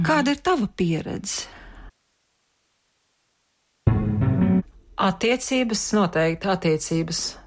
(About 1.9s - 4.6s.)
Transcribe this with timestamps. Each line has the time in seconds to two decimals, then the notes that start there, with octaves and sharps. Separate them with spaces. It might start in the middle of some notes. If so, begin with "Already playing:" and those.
3.87 G#2
4.21 F#2 C3
4.41 F#3 A3 B3 C4